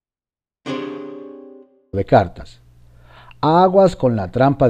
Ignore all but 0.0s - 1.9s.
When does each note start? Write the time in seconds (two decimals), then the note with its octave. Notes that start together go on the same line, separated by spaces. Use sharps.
0.66 C4 D4 G4 G#4 C5 C#5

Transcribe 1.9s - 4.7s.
de cartas. Aguas con la trampa